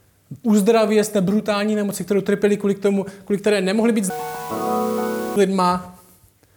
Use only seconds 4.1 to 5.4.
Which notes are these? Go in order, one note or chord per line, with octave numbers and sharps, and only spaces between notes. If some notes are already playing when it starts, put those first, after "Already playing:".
Already playing: D#3 F#5
A5 C#6
G#5 B5
A2 F#3 B3 C#5 E5
B4 D#5
F#5 A5